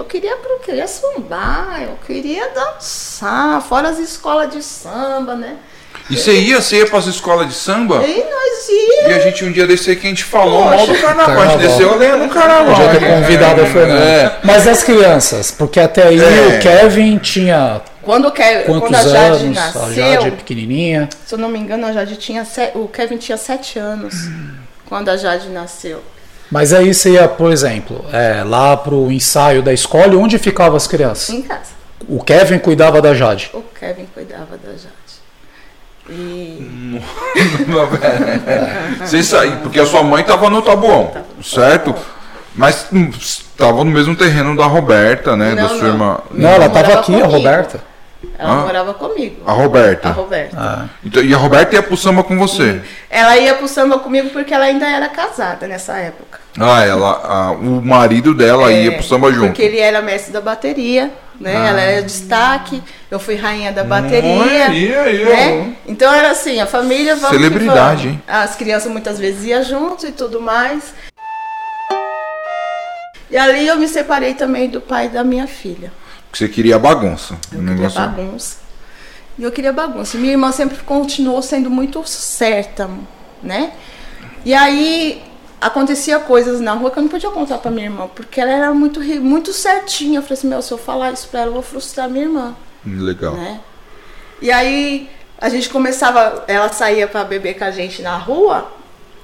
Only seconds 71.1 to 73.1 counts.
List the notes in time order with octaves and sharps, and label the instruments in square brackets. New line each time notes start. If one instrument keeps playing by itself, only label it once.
[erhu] A5
[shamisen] G4 [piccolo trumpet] D#5
[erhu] F5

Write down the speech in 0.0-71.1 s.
Eu queria, eu queria sambar, eu queria dançar, fora as escolas de samba, né? E você ia, você ia pras escolas de samba? E nós ia. E a gente um dia desse aí que a gente falou Poxa. mal do carnaval. A gente Carnaval. desceu a lenha no carnaval. Podia ter convidado a Fernanda. É. Mas as crianças, porque até aí É. o Kevin tinha Quando, o Ke- quando a Jade anos? nasceu, A Jade é pequenininha. se eu não me engano, a Jade tinha se- o Kevin tinha sete anos quando a Jade nasceu. Mas aí você ia, por exemplo, é, lá pro ensaio da escola, onde ficavam as crianças? Em casa. O Kevin cuidava da Jade. O Kevin cuidava da Jade. E Vocês saíram, porque a sua mãe tava no Tabuão, certo? Mas hum, tava no mesmo terreno da Roberta, né? da Não, sua não. irmã. Não, ela estava aqui, a comigo. Roberta. ela Ah. morava comigo. A Roberta. A Roberta. Ah, Então, e a Roberta ia pro samba com você. Ela ia pro samba comigo porque ela ainda era casada nessa época. Ah, ela, a- o marido dela ia pro samba junto. É, Porque ele era mestre da bateria, né? Ah. Ela era destaque, eu fui rainha da bateria. Aí, aí, né? Então era assim, a família vamos Celebridade, hein? As crianças muitas vezes iam junto e tudo mais.